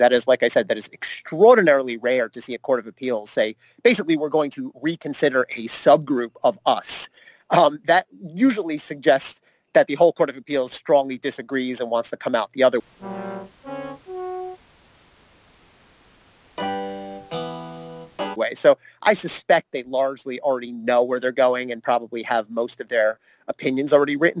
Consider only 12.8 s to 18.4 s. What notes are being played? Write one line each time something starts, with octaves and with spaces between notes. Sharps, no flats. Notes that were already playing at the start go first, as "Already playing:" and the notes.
A#2 F#3 G3
D3 C4 C#4
F#4
G2 G4 B4 D5
E3 B3 D6
G3 B3 D4 G#4